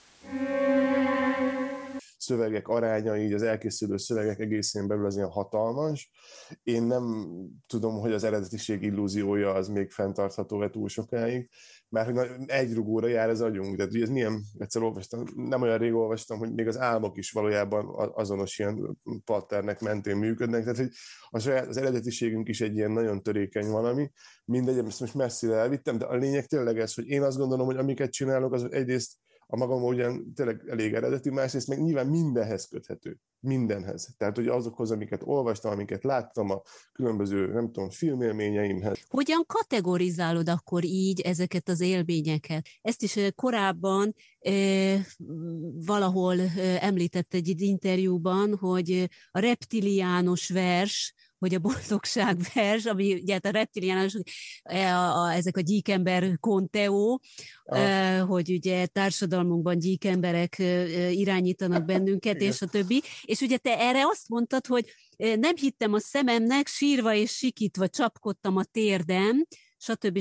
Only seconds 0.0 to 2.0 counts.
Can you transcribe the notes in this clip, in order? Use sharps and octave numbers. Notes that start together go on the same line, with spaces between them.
C4 C#4